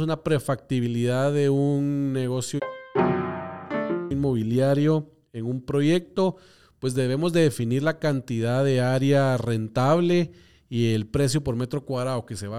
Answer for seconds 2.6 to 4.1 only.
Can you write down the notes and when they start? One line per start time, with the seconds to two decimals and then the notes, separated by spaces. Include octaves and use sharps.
2.62 C5
2.95 F#2 B2 D3 D#3 F3 F#3
3.70 A3 D4
3.89 F3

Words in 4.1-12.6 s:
inmobiliario en un proyecto, pues debemos de definir la cantidad de área rentable y el precio por metro cuadrado que se va